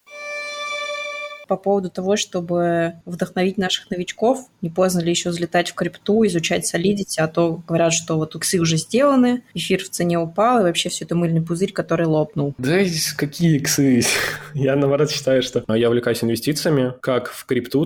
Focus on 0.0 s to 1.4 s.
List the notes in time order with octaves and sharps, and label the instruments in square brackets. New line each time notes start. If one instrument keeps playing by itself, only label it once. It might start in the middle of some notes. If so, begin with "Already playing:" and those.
[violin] D5 D6